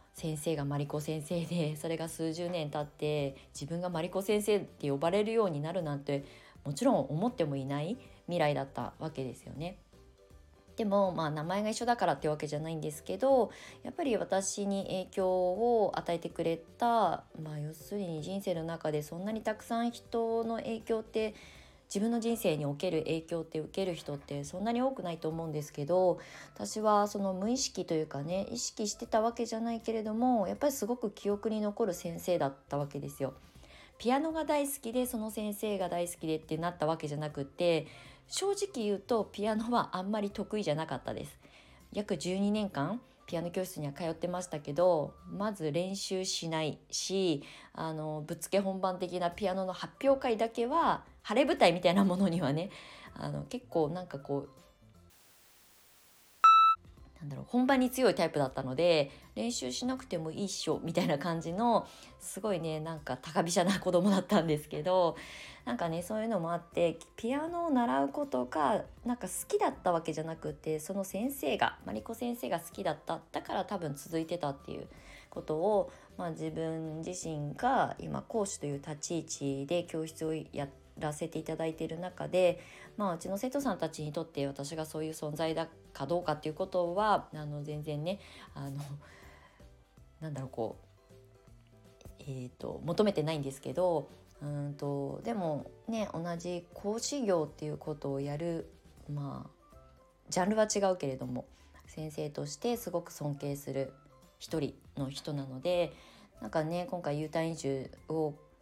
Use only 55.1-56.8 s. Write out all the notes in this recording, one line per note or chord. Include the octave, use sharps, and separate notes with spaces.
E6